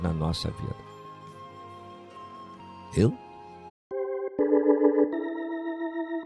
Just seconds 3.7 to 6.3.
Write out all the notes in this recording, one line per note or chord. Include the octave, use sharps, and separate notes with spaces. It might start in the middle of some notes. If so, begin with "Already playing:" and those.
G4 C5
D4 G#4 A4 B4
E4 A#5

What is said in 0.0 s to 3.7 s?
na nossa vida. Eu?